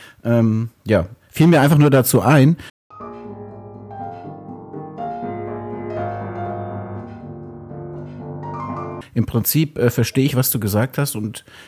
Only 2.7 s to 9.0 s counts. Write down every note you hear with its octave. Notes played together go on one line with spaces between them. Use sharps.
D#6
A#1 D6
G#2 G3
A#1
G#2 G3
G5
F2 F5
D#3 G3
F2
D#3 G3
A#1 F5
G#2 F3
A#1
G#2 F3
D#5
G#1 F5
G2 F3
F5
G#1 D#5
G2 F3
D#2
D3 F3
D#2
D3 F3
G1
F2 D3 F3
G1 A#5
D6
C6
F2 D3 F3
D6